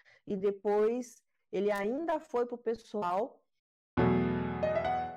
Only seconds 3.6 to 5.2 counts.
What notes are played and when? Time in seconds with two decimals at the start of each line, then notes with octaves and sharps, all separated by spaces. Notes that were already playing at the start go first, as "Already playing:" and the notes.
3.97 E2 B2 F#3 A3
4.63 D#5
4.75 E5
4.85 F#5